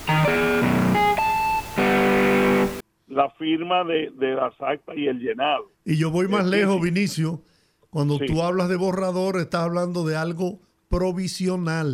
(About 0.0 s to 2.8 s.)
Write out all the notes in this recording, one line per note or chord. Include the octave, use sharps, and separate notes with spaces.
D#3 A#5
G#4 D5
F#2 B2
G#4
A5
G3 B3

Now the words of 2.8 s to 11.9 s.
la firma de, de las actas y el llenado. Y yo voy más lejos. Vinicio. Cuando Sí. tú hablas de borrador, estás hablando de algo provisional.